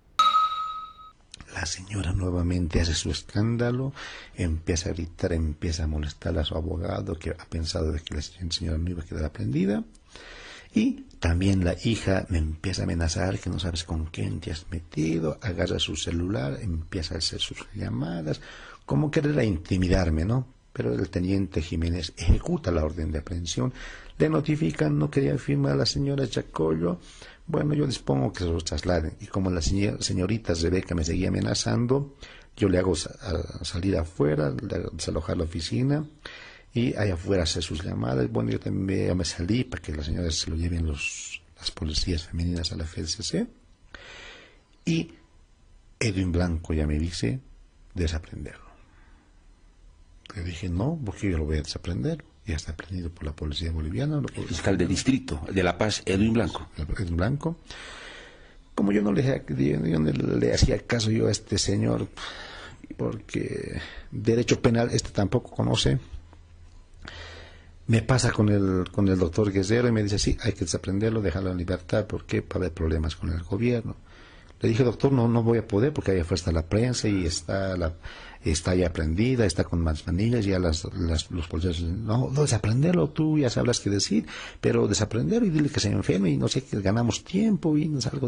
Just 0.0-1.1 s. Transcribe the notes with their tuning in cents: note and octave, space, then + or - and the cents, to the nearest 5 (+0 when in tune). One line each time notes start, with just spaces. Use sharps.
D#6 +40